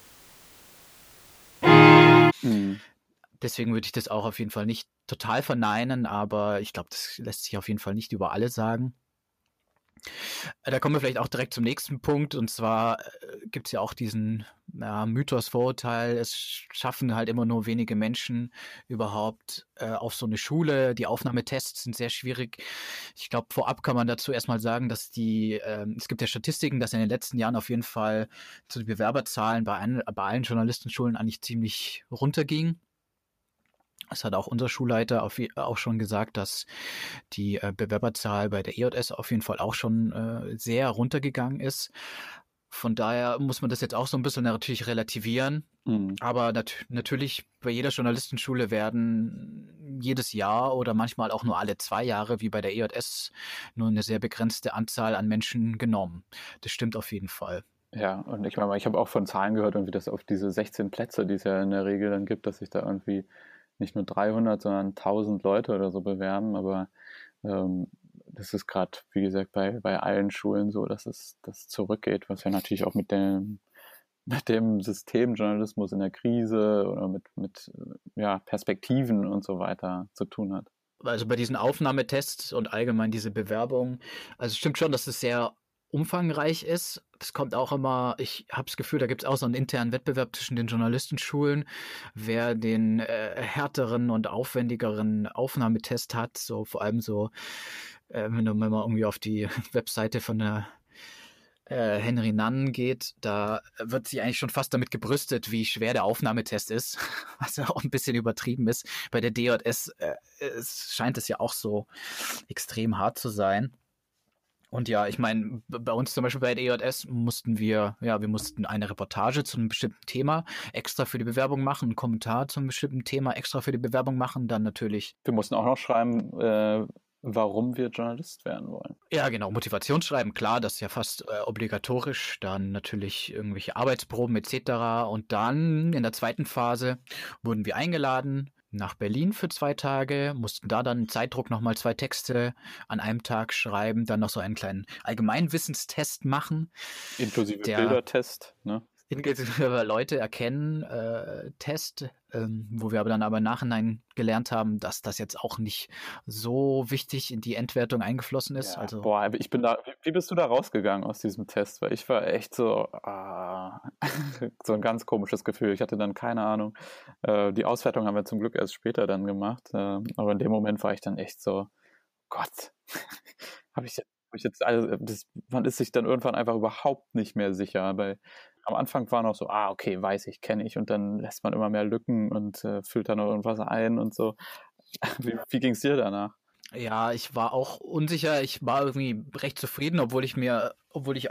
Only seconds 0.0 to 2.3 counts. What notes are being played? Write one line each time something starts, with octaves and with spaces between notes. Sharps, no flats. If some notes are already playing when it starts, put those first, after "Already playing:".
A#2 D#3 F4 G#4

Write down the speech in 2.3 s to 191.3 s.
Mhm. Deswegen würde ich das auch auf jeden Fall nicht total verneinen, aber ich glaube, das lässt sich auf jeden Fall nicht über alle sagen. Da kommen wir vielleicht auch direkt zum nächsten Punkt. Und zwar äh, gibt es ja auch diesen ja, Mythos, Vorurteil, es schaffen halt immer nur wenige Menschen überhaupt äh, auf so eine Schule. Die Aufnahmetests sind sehr schwierig. Ich glaube, vorab kann man dazu erstmal sagen, dass die, äh, es gibt ja Statistiken, dass in den letzten Jahren auf jeden Fall zu den Bewerberzahlen bei, ein, bei allen Journalistenschulen eigentlich ziemlich runterging. Es hat auch unser Schulleiter auf, auch schon gesagt, dass die äh, Bewerberzahl bei der EJS auf jeden Fall auch schon äh, sehr runtergegangen ist. Von daher muss man das jetzt auch so ein bisschen natürlich relativieren. Mhm. Aber nat natürlich bei jeder Journalistenschule werden jedes Jahr oder manchmal auch nur alle zwei Jahre, wie bei der EJS, nur eine sehr begrenzte Anzahl an Menschen genommen. Das stimmt auf jeden Fall. Ja, und ich meine, ich habe auch von Zahlen gehört, irgendwie, dass auf diese 16 Plätze, die es ja in der Regel dann gibt, dass sich da irgendwie nicht nur 300, sondern 1000 Leute oder so bewerben. Aber ähm, das ist gerade, wie gesagt, bei, bei allen Schulen so, dass es das zurückgeht, was ja natürlich auch mit dem, mit dem Systemjournalismus in der Krise oder mit, mit ja, Perspektiven und so weiter zu tun hat. Also bei diesen Aufnahmetests und allgemein diese Bewerbung, also es stimmt schon, dass es sehr umfangreich ist. Das kommt auch immer, ich habe das Gefühl, da gibt es auch so einen internen Wettbewerb zwischen den Journalistenschulen, wer den äh, härteren und aufwendigeren Aufnahmetest hat, so vor allem so, äh, wenn, man irgendwie auf die Webseite von der äh, Henry Nunn geht, da wird sie eigentlich schon fast damit gebrüstet, wie schwer der Aufnahmetest ist, was ja auch ein bisschen übertrieben ist. Bei der DJS äh, es scheint es ja auch so extrem hart zu sein. Und ja, ich meine, bei uns zum Beispiel bei der EJS mussten wir, ja, wir mussten eine Reportage zu einem bestimmten Thema extra für die Bewerbung machen, einen Kommentar zu einem bestimmten Thema extra für die Bewerbung machen, dann natürlich. Wir mussten auch noch schreiben, äh, warum wir Journalist werden wollen. Ja, genau, Motivationsschreiben, klar, das ist ja fast äh, obligatorisch. Dann natürlich irgendwelche Arbeitsproben etc. Und dann in der zweiten Phase wurden wir eingeladen nach Berlin für zwei Tage, mussten da dann Zeitdruck nochmal zwei Texte an einem Tag schreiben, dann noch so einen kleinen Allgemeinwissenstest machen. Inklusive der, Bildertest, ne? Inklusive Leute erkennen, äh, Test, ähm, wo wir aber dann aber im Nachhinein gelernt haben, dass das jetzt auch nicht so wichtig in die Endwertung eingeflossen ist. Ja, also boah, ich bin da. Wie bist du da rausgegangen aus diesem Test? Weil ich war echt so ah, so ein ganz komisches Gefühl. Ich hatte dann keine Ahnung. Äh, die Auswertung haben wir zum Glück erst später dann gemacht, äh, aber in dem Moment war ich dann echt so Gott, habe ich hab ich jetzt also das, man ist sich dann irgendwann einfach überhaupt nicht mehr sicher, weil am Anfang war noch so, ah, okay, weiß ich, kenne ich und dann lässt man immer mehr Lücken und äh, füllt da noch irgendwas ein und so. wie wie ging es dir danach? Ja, ich war auch unsicher, ich war irgendwie recht zufrieden, obwohl ich mir, obwohl ich